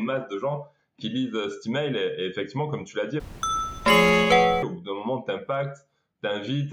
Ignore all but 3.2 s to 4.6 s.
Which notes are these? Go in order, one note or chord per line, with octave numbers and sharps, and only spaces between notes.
E6
F3 A3 G#4 C#5 C7 F#7
B4 F#5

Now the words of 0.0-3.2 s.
masse de gens qui lisent cet email. Et, et effectivement, comme tu l'as dit,